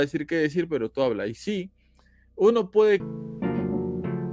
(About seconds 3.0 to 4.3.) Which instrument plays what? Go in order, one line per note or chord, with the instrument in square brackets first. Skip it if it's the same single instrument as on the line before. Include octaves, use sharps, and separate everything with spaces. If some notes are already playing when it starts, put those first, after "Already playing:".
Already playing: [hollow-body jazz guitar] C#3 E3 A3
[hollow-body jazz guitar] F2 C#3 F3 A#3 D4 [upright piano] F#3
[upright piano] F#3
F#3
[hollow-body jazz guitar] C#3 F3 A3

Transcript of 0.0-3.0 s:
decir qué decir, pero tú habla. Y sí, uno puede